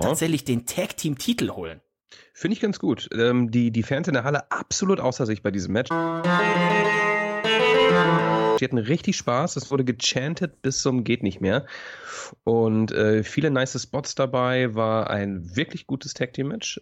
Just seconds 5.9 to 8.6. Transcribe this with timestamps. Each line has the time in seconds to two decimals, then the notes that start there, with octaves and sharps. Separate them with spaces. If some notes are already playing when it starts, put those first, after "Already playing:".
Already playing: E3
6.24 F3
6.39 G#3
6.54 F3
6.70 G#3
6.84 G#3
7.44 A3
7.59 B3
7.74 C4
7.89 F3
8.04 E3
8.19 A2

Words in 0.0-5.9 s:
tatsächlich den Tag-Team-Titel holen. Finde ich ganz gut. Ähm, die, die Fans in der Halle absolut außer sich bei diesem Match.